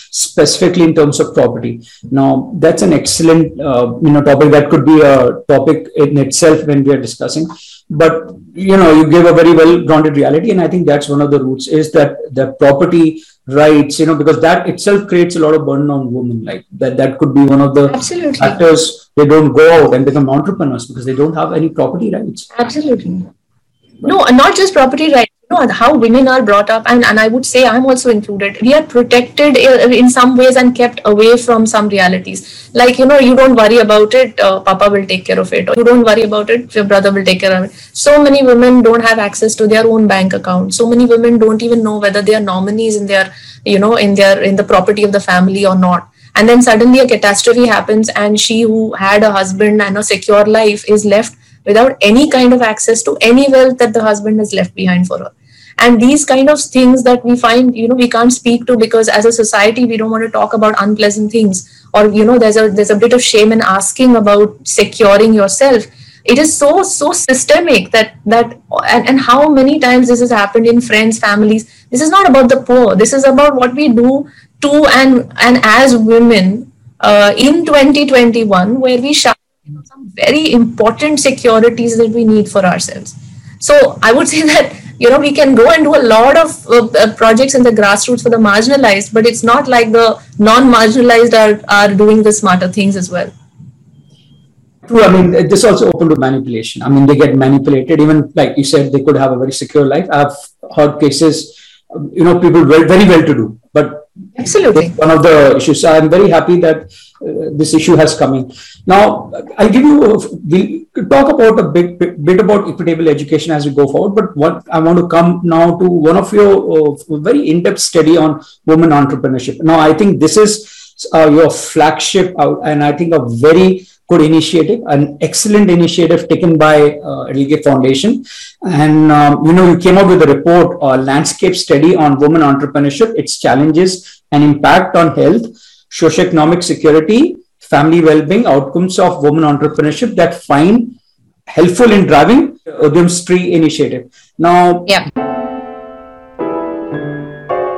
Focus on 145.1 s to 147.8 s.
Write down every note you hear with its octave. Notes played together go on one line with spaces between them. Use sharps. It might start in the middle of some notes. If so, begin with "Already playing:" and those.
C4 A4 E5 F#5
G3 E4 G#4 A4 B4
D3 G#6
F#4 G#4 C5 D5 F5 C#6